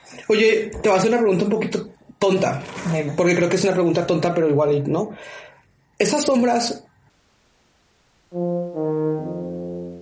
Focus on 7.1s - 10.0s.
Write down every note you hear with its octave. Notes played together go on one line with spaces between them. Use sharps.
F3
D#3
F2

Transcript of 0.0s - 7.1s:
Oye, te voy a hacer una pregunta un poquito tonta. Dime. Porque creo que es una pregunta tonta, pero igual, ¿no? ¿Esas sombras,